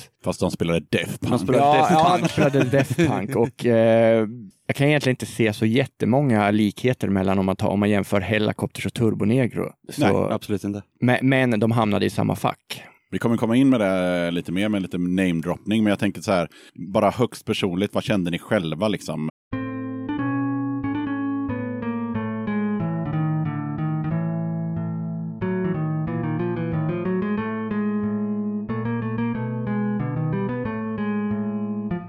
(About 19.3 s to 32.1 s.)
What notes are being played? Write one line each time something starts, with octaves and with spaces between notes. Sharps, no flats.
A2 C4
D4
B2 C#4
A2 C#4
D4
C#4
A2 B3
A#3
A2 A3
G#3
A2 E3
D3
D#3
A2 D3
D#3
D#3
A2 E3
A2
A2 F#3
E3
D#3
A#2 E3
D#3
F3
E3
A2 D#3
F3
F#3
G#3
A2 A3
G#3
A2
A#2 A3
A#3
A3
A#3
B2 A3
G#3
B2 D3
D#3
G3
B3
A2 A3
G#3
A2
F3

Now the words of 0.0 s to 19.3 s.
Fast de spelade Death Punk. De spelade ja, Death ja, Punk. de spelade Death Punk. och eh, jag kan egentligen inte se så jättemånga likheter mellan om man, tar, om man jämför Hellacopters och Turbonegro. Så, Nej, Absolut inte. men, men de hamnade i samma fack. Vi kommer komma in med det lite mer med lite namedroppning, men jag tänker så här, bara högst personligt, vad kände ni själva liksom?